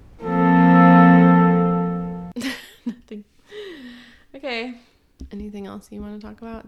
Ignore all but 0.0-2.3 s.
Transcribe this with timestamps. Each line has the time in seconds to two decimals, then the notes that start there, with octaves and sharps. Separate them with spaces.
0.22 F3 A#3 C4 A4